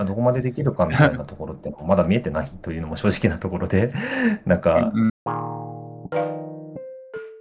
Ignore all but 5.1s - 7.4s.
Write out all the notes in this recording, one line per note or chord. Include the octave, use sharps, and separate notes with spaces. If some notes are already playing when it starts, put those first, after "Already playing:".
A#2 D#3 G#4
D#3 F3 D#4 B4 D5 F5
C5
A4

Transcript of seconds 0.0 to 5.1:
あ、どこまでできるかみたいなところってまだ見えてないというのも正直なところで、なんか